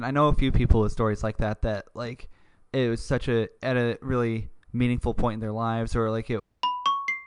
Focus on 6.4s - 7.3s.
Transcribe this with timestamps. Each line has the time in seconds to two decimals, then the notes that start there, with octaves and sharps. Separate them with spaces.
6.63 B5
6.86 C#6
7.08 C7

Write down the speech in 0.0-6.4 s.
I know a few people with stories like that that like it was such a at a really meaningful point in their lives or like it